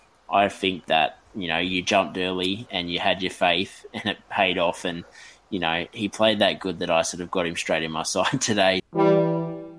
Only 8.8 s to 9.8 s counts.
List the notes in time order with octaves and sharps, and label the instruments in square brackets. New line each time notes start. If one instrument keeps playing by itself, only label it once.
[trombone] E3 [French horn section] G3